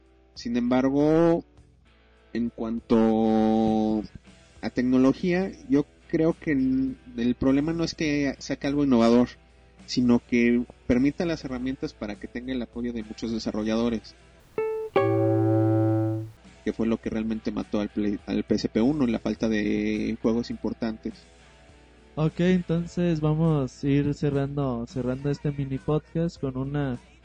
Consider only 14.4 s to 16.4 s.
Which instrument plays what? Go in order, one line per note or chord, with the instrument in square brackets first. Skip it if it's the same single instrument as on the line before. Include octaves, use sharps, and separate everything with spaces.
[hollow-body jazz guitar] A4
[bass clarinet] A2 [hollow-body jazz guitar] G4 C#5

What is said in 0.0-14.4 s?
Sin embargo, en cuanto a tecnología, yo creo que el, problema no es que saque algo innovador, sino que permita las herramientas para que tenga el apoyo de muchos desarrolladores,